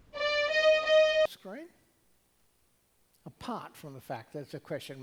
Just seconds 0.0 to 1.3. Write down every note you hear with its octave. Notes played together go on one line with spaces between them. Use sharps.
D5
D#5
D#5